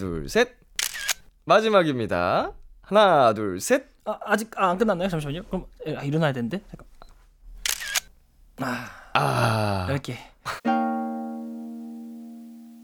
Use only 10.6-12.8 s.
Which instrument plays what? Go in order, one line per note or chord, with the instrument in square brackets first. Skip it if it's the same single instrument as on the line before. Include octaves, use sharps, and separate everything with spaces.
[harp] A#3 D#4 C#5 F5 G5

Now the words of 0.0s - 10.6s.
둘, 셋. 마지막입니다. 하나, 둘, 셋. 아, 아직 아, 안 끝났나요? 잠시만요. 그럼 아, 일어나야 되는데. 잠깐. 아, 이렇게.